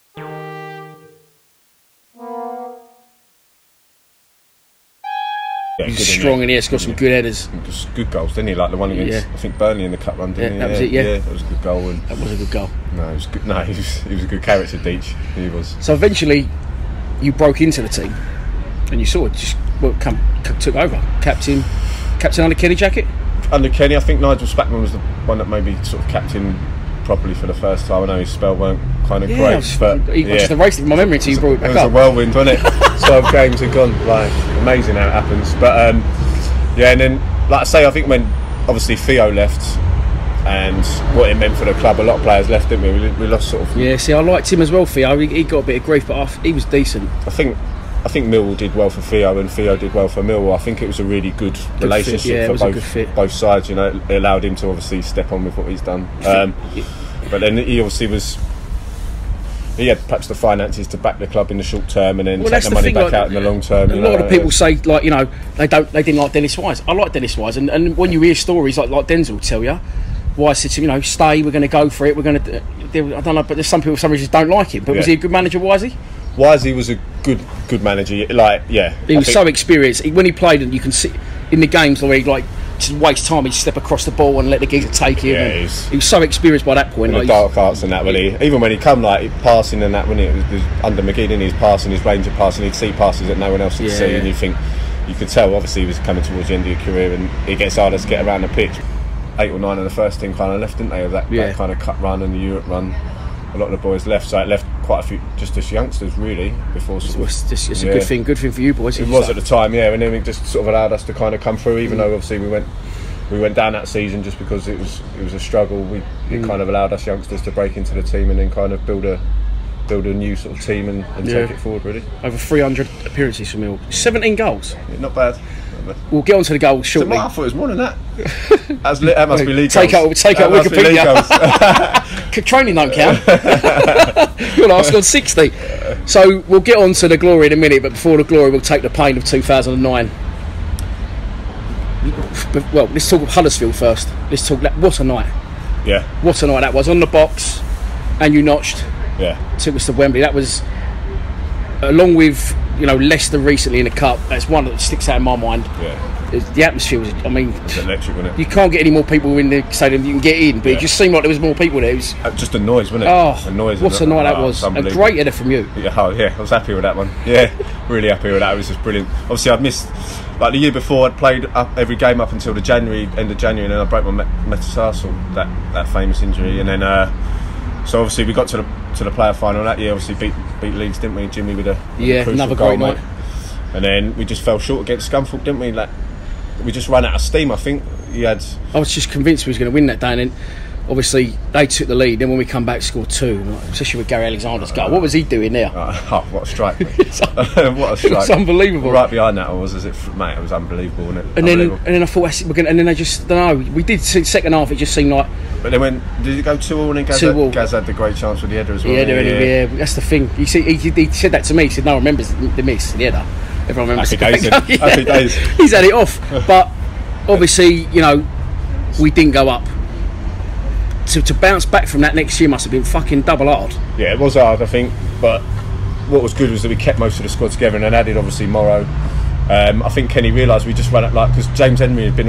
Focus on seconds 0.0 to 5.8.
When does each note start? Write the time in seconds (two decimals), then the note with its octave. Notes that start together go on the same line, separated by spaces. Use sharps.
0.17 D#3 G4 A4 A#4
2.16 A#3 B3
5.04 G5 G#5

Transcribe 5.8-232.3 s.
Yeah, He's good strong in the air. He's got some good headers. Just good goals, didn't he? Like the one against Yeah. I think Burnley in the cup run, didn't Yeah, he? that was it, yeah. that was a good goal. And That was a good goal. no, it was good. No, he was, he was a good character. Deech, he was. So eventually, you broke into the team, and you sort of just well, come, took over, captain, captain under Kenny Jackett. under Kenny, I think Nigel Spackman was the one that maybe sort of captain properly for the first time. I know his spell weren't kind of Yeah, great, was- but I just erased it from my memory until you brought it back it was up. a whirlwind, wasn't it? Twelve games had gone, like amazing how it happens. But um, yeah, and then like I say, I think when obviously Theo left and what it meant for the club, a lot of players left, didn't we? We, we lost sort of. Yeah, see, I liked him as well, Theo. He, he got a bit of grief, but I, he was decent. I think. I think Millwall did well for Theo and Theo did well for Millwall. I think it was a really good, fit, relationship yeah, for both good both sides. You know, it allowed him to obviously step on with what he's done. Um, but then he obviously was. He had perhaps the finances to back the club in the short term and then Well, take the money back like, out in the long term. A you lot know, of people say, like you know, they don't, they didn't like Dennis Wise. I like Dennis Wise, and, and when you hear stories like like Denzel tell you, Wise said to him, you know, stay, we're going to go for it, we're going to. I don't know, but there's some people, for some reason, don't like him. But was he a good manager, Wisey? Wisey was a good good manager. Like yeah, He I was think- so experienced. He, when he played, and you can see in the games where he like just waste time, he'd step across the ball and let the geezer take him. Yeah, he's- he was so experienced by that point. like, dark arts and that when he even when he come like passing and that when it was, was under McGee and he's passing his range of passing he'd see passes that no one else would Yeah, see yeah. and you think you could tell obviously he was coming towards the end of your career and it gets harder to get around the pitch eight or nine of the first team kind of left didn't they of that, Yeah. that kind of cut run and the Europe run a lot of the boys left so it left quite a few just as youngsters really before sort of, It's, just, it's yeah. a good thing, good thing for you boys. it was at the time yeah and then it just sort of allowed us to kind of come through even though obviously we went we went down that season just because it was it was a struggle. We it Mm. kind of allowed us youngsters to break into the team and then kind of build a build a new sort of team and, and Yeah. take it forward. Really, Over 300 appearances for Mill. 17 goals. not bad. We'll get onto the goals So shortly. I thought it was more than that. That's li- that must be league Take goals. out, take That out must be league Wikipedia. Training don't count. You're last on 60. So we'll get on to the glory in a minute, but before the glory, we'll take the pain of 2009. Well, let's talk of Huddersfield first. Let's talk. What a night! yeah, What a night that was on the box, and you notched. yeah. took us to Wembley. That was along with you know Leicester recently in the cup. That's one that sticks out in my mind. Yeah. The atmosphere was. I mean, It's electric, wasn't it? you can't get any more people in the stadium than you can get in, but Yeah. it just seemed like there was more people there. It was, Uh, Just a noise, wasn't it? oh, a noise. what a night that was! A great header from you. Yeah, oh, yeah, I was happy with that one. Yeah, really happy with that. It was just brilliant. Obviously, I'd missed like the year before. I'd played up every game up until the January end of January, and then I broke my metatarsal, that that famous injury, and then uh, so obviously we got to the to the player final that year. Obviously beat beat Leeds, didn't we? Jimmy with a with Yeah, crucial another goal, great mate. night. And then we just fell short against Scunthorpe, didn't we? Like we just ran out of steam. I think he had. I was just convinced we was going to win that day, and then obviously they took the lead. Then when we come back, scored two, especially with Gary Alexander's goal. What was he doing there? Oh, what a strike! what a strike! It's unbelievable. Right behind that was as if, mate, it was unbelievable, wasn't it? And then, and then I thought, we're gonna, and then they just, don't know. We did see second half. It just seemed like But then when did it go two all and Gaz, Two had, all. Gaz had the great chance with the header as well. Yeah, he? yeah, that's the thing. You see, he, he said that to me. He said, "No one remembers the miss, the header. Everyone remembers Happy days, Happy days. He's had it off, but obviously, you know, we didn't go up. To, to bounce back from that next year must have been fucking double hard. Yeah, it was hard, I think. But what was good was that we kept most of the squad together and then added obviously Morrow. Um, I think Kenny realised we just ran it like because James Henry had been